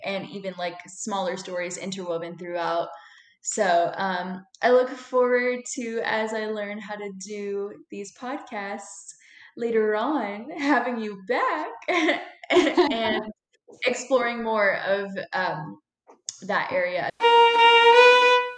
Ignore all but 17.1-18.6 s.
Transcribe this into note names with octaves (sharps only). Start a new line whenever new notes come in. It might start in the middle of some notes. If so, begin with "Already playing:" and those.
A#4
A#4
B4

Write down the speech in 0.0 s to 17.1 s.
and even like smaller stories interwoven throughout. So um i look forward to as i learn how to do these podcasts later on having you back and exploring more of um that area